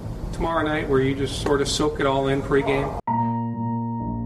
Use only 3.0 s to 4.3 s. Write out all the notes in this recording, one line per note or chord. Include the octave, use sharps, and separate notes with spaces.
A#2 A#5
A#2
A#1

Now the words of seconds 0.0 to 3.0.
tomorrow night where you just sort of soak it all in pregame?